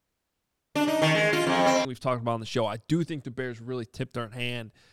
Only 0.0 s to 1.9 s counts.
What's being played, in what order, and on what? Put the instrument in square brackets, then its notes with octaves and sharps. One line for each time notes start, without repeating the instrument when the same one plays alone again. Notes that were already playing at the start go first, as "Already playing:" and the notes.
[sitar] D4
D#4
D#3
G#3
F4
F2
C4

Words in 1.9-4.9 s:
we've talked about on the show. I do think the Bears really tipped their hand